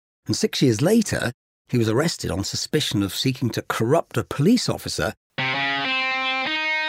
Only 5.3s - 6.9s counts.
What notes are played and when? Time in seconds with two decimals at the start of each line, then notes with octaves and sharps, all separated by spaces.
5.39 C3
5.55 C#3
5.85 C4
6.47 D#4